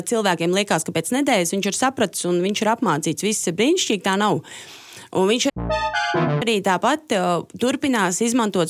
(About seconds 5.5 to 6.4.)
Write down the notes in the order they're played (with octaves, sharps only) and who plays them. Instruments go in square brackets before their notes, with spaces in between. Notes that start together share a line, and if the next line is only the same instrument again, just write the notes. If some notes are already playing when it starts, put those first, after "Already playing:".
[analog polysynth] A#1
D#5 A5
F5 G#5 D6 F#6 G6
D#3 E3 B3 C#4 E4 F4
D3